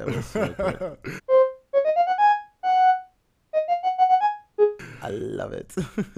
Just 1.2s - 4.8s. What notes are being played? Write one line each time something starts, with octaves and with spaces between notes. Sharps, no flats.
C5
C#5
D#5
F5
F#5
G#5
F#5
D#5
F5
F#5
F#5
F#5
G#5
G#4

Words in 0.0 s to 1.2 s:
That was so good.